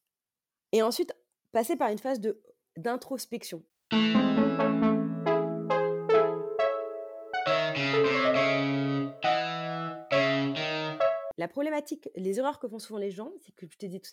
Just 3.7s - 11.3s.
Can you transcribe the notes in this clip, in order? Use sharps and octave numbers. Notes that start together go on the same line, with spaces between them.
E3 A3
G#3 C4
A3 C#4
A3 C#4
A3
E4 G#4
G#4 C5
A4
E4 G#4
C#5 E5
F#5
D#3 C#5 E5
C#3
A4
C3 C5
C#5
D#5
C#3 C#5 E5
E3 D#5 F#5
C#3 C#5 E5
D#3
C#5 E5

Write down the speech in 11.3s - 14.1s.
La problématique, les erreurs que font souvent les gens, c'est que je t'ai dit tout